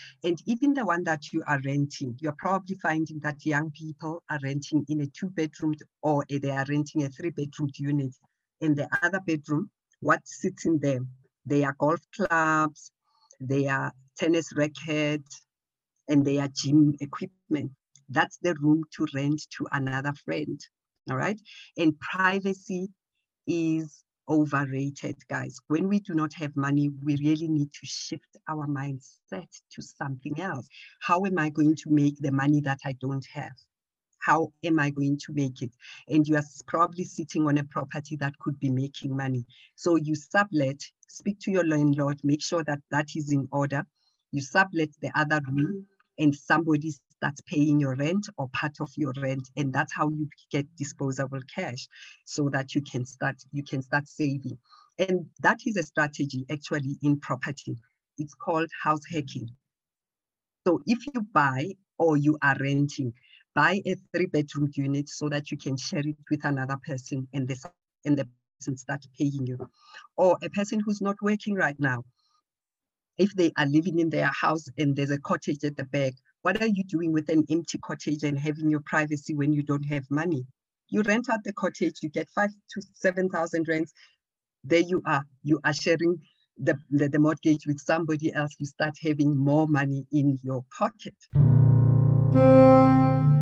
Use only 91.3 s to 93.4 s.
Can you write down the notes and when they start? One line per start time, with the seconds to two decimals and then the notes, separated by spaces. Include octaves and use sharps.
91.35 A#2 D3
92.34 C4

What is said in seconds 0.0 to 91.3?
And even the one that you are renting, you're probably finding that young people are renting in a two bedroom or they are renting a three bedroom unit. In the other bedroom, what sits in them. They are golf clubs, they are tennis rackets, and they are gym equipment. That's the room to rent to another friend. All right. And privacy is overrated, guys. When we do not have money, we really need to shift our mindset to something else. How am I going to make the money that I don't have? how am I going to make it? And you are probably sitting on a property that could be making money. So you sublet, speak to your landlord, make sure that that is in order. You sublet the other room and somebody starts paying your rent or part of your rent. And that's how you get disposable cash so that you can start, you can start saving. And that is a strategy actually in property. It's called house hacking. So if you buy or you are renting, buy a three bedroom unit so that you can share it with another person and the, and the person start paying you. Or a person who's not working right now. If they are living in their house and there's a cottage at the back, what are you doing with an empty cottage and having your privacy when you don't have money? You rent out the cottage, you get five to 7,000 rands. There you are. You are sharing the, the, the, mortgage with somebody else, you start having more money in your pocket,